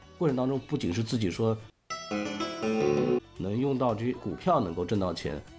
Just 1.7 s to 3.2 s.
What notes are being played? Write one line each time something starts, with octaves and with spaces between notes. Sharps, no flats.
E5
G#2
D4
E4
A2
D2
B1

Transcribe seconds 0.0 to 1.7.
过程当中，不仅是自己说